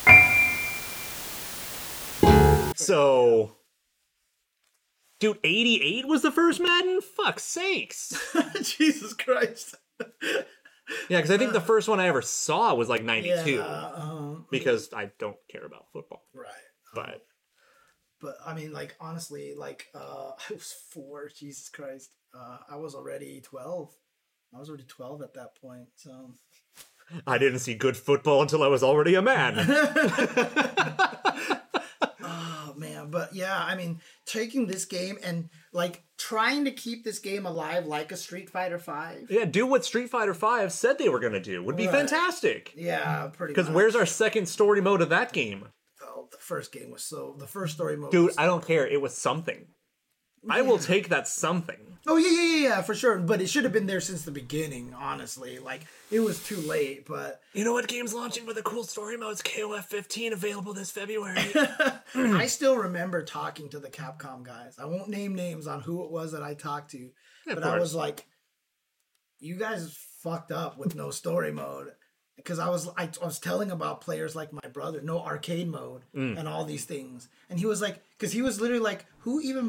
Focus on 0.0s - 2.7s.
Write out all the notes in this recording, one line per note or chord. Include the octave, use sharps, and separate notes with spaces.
C7 D7
D2 G#2 G#4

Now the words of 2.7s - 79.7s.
So, dude, 88 was the first Madden? Fuck sakes. Jesus Christ. Yeah, because I think the first one I ever saw was like 92 Yeah. um, because I don't care about football. right. But But I mean, like honestly, like uh, I was four. Jesus Christ. Uh, I was already twelve. I was already twelve at that point. So I didn't see good football until I was already a man. man. But yeah, I mean, taking this game and like trying to keep this game alive like a Street Fighter Five. Yeah, do what Street Fighter Five said they were going to do. Would be Right. fantastic. Yeah, pretty. Because where's our second story mode of that game? oh, the first game was so the first story mode. Dude, I don't care. It was something. I will take that something. oh yeah, yeah, yeah, yeah, for sure. But it should have been there since the beginning. Honestly, like it was too late. But You know what game's launching with a cool story mode? It's KOF 15 available this February. Hmm. I still remember talking to the Capcom guys. I won't name names on who it was that I talked to, but I course. was like, "You guys fucked up with no story mode." Because I was I, I was telling about players like my brother, no arcade mode mm. and all these things, and he was like, because he was literally like, "Who even